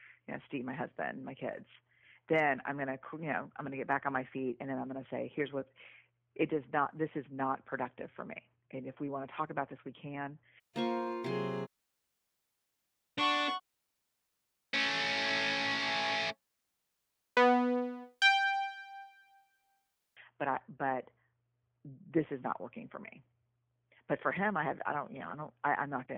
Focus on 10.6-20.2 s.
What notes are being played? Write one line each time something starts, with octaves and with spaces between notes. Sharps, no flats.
A#3 F4 C5 C#6
C3 F#3 G#4 C6
D4 F#5 C#6
A3 C#4
B3
G5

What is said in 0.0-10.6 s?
you know, Steve, my husband, my kids, then I'm going to, you know, I'm going to get back on my feet and then I'm going to say, here's what it does not, this is not productive for me. And if we want to talk about this, we can,